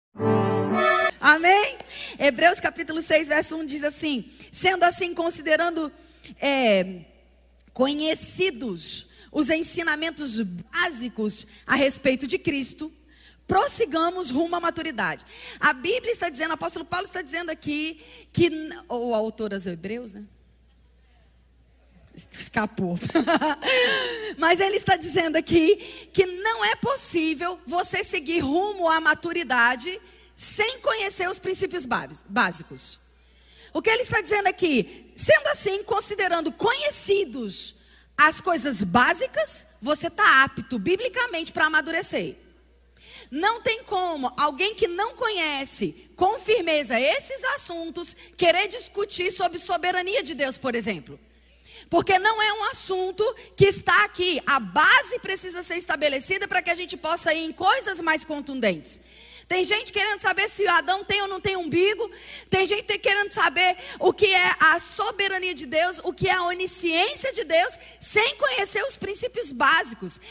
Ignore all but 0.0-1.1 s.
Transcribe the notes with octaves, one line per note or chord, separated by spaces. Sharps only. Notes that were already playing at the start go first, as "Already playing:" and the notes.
A2 D3 G3 A3
F#4 D#5 E5 A6 C#7